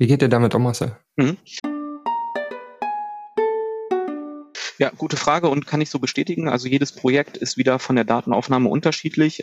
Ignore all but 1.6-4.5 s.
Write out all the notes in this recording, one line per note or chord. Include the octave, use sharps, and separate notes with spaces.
D4
A#5
D5
B4
G#5
A4
F#4
D4